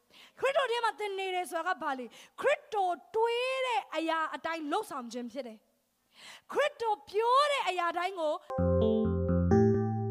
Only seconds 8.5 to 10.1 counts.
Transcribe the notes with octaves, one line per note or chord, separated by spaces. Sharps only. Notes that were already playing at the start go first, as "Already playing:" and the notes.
Already playing: G4 C5
F2
A3
F2
F2
A2 G4
A2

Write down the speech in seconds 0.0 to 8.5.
ခရစ်တော်ထဲမှာသင်နေတယ်ဆိုတာကဘာလဲခရစ်တော်တွေးတဲ့အရာအတိုင်းလှုပ်ဆောင်ခြင်းဖြစ်တယ်ခရစ်တော်ပြောတဲ့အရာတိုင်းကို